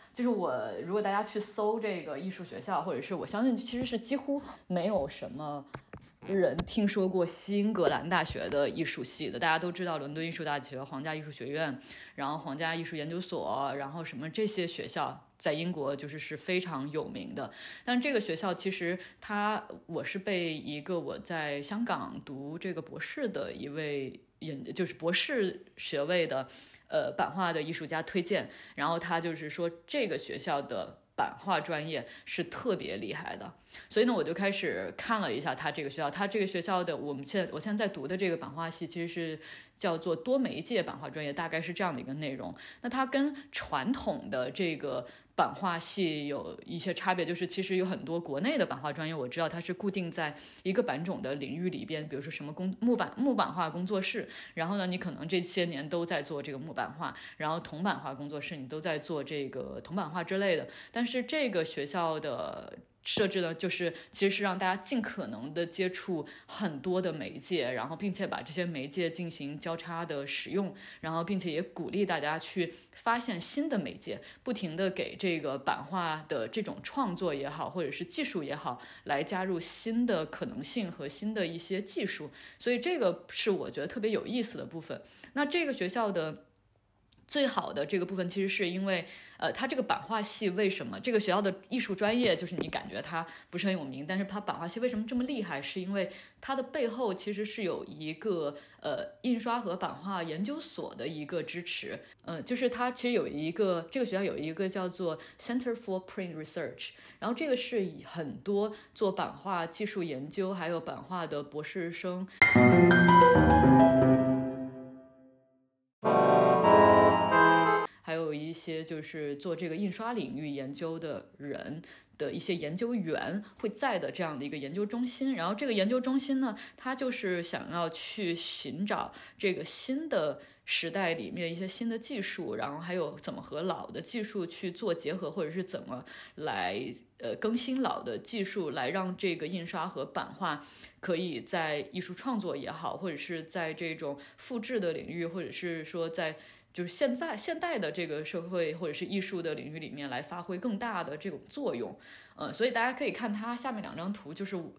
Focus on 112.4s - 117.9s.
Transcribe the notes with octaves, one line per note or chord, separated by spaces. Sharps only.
C7
B2
F3
G6
B5
B4
D#2
G#5
C3
E5
C3
B2 D3 F3 G3 A3
F2 G#2 G#3 E4 A#5
E3 E4 G#4 C5 C6 G6
G#4 A4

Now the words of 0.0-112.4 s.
就是我如果大家去搜这个艺术学校，或者是我相信其实是几乎没有什么。人听说过西英格兰大学的艺术系的，大家都知道伦敦艺术大学、皇家艺术学院，然后皇家艺术研究所，然后什么这些学校在英国就是是非常有名的。但这个学校其实它，我是被一个我在香港读这个博士的一位研，就是博士学位的，呃，版画的艺术家推荐，然后他就是说这个学校的。版画专业是特别厉害的，所以呢，我就开始看了一下他这个学校。他这个学校的，我们现在我现在在读的这个版画系，其实是叫做多媒介版画专业，大概是这样的一个内容。那它跟传统的这个。版画系有一些差别，就是其实有很多国内的版画专业，我知道它是固定在一个版种的领域里边，比如说什么工木板木板画工作室，然后呢，你可能这些年都在做这个木板画，然后铜版画工作室你都在做这个铜版画之类的，但是这个学校的。设置的就是，其实是让大家尽可能的接触很多的媒介，然后并且把这些媒介进行交叉的使用，然后并且也鼓励大家去发现新的媒介，不停的给这个版画的这种创作也好，或者是技术也好，来加入新的可能性和新的一些技术，所以这个是我觉得特别有意思的部分。那这个学校的。最好的这个部分，其实是因为，呃，它这个版画系为什么这个学校的艺术专业，就是你感觉它不是很有名，但是它版画系为什么这么厉害？是因为 它的背后其实是有一个呃印刷和版画研究所的一个支持，嗯，就是它其实有一个这个学校有一个叫做 Center for Print Research，然后这个是以很多做版画技术研究，还有版画的博士生，